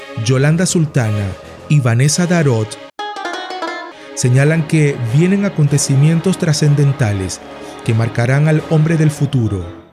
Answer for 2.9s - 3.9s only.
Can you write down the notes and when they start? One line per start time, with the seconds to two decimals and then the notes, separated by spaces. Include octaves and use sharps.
2.99 G#4
3.16 G4
3.25 F4
3.33 F#4
3.50 F#4
3.62 E4
3.67 F4